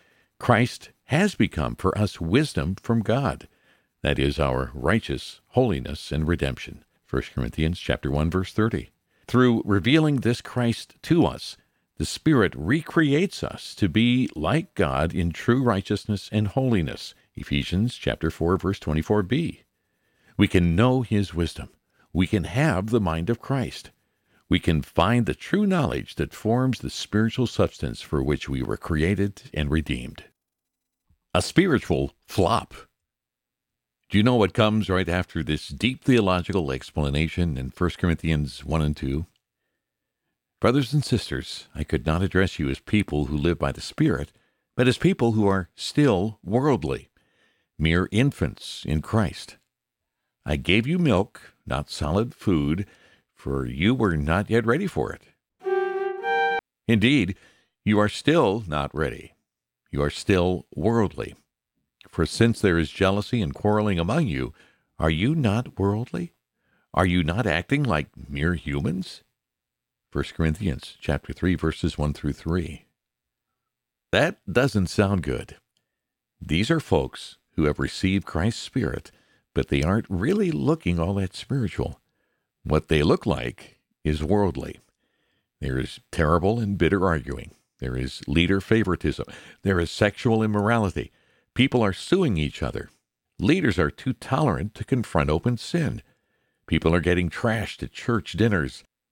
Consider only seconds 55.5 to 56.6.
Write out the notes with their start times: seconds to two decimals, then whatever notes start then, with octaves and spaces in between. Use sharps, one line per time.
55.62 F#4 G4
56.20 A#4 G5